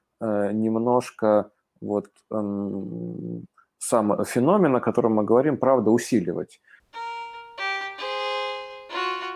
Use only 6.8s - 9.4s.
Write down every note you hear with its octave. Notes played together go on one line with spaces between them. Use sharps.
A#4
G4
G#4 C5
F4 F#4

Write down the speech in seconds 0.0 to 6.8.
э, немножко вот э, сам феномен, о котором мы говорим, правда, усиливать.